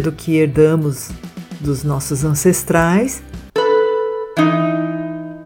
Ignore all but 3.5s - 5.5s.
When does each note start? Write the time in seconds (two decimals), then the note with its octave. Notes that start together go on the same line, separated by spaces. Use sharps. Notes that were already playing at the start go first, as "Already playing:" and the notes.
3.56 A4 B4
4.37 E3 D#4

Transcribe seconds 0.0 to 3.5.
do que herdamos dos nossos ancestrais